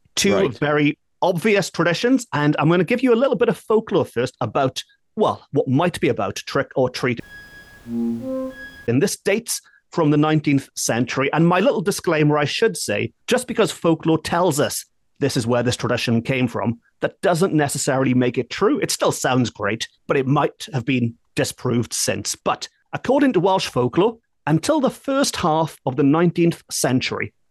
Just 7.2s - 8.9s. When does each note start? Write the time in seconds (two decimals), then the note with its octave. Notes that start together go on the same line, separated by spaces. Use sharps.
7.22 G#6
7.84 A#2
8.19 C4
8.50 G#6